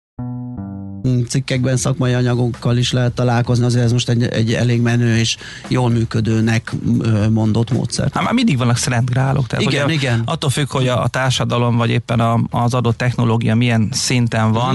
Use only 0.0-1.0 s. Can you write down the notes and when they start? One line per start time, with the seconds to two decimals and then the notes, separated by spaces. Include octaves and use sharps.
0.19 B2
0.58 G2